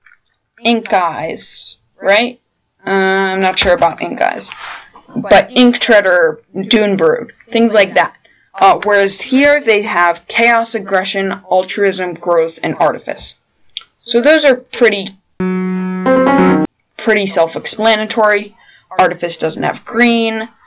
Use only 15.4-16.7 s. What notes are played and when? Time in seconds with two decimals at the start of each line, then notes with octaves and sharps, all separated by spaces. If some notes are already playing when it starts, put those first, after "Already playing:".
Already playing: F#3
16.06 C4
16.16 C4
16.27 C#4
16.38 F#3
16.48 D#3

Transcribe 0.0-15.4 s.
ink eyes, right? Uh, I'm not sure about ink eyes, but ink treader, dune brood, things like that. Uh, whereas here they have chaos, aggression, altruism, growth, and artifice. So those are pretty